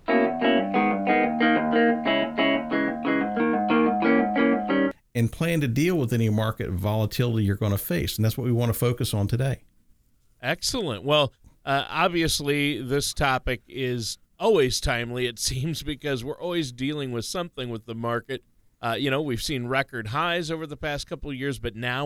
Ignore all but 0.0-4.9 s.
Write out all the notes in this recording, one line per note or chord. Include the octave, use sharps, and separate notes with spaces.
B2 A#3 C#4 E4
E2
B2 A#3 C#4 E4
G2
D#3 G#3 B3
G2
D#3 G#3 B3
D#2
D#3 A#3
D#2
D#3 A#3
D#2
C#3 G#3 C#4 E4
D#2
C#3 G#3 C#4 E4
D#2
C#3 E3 G#3
D#2
C#3 E3 G#3
G#2
D#3 A#3
G#2
D#3 A#3
G#2
E3 A#3 C#4
G#2
E3 A#3 C#4
G#2
D#3 G3 C#4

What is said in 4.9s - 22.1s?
and plan to deal with any market volatility you're going to face. And that's what we want to focus on today. Excellent. Well, uh, obviously, this topic is always timely, it seems, because we're always dealing with something with the market. Uh, you know, we've seen record highs over the past couple of years, but now